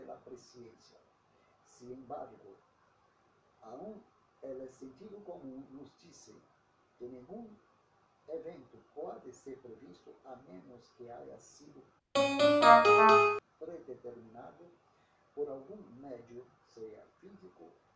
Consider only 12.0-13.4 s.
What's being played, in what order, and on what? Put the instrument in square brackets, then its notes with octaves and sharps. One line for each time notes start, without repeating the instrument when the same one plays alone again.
[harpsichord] C#4
D4
[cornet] A#3 [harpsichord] D#4
[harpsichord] G#4
[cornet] A3
[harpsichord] G#4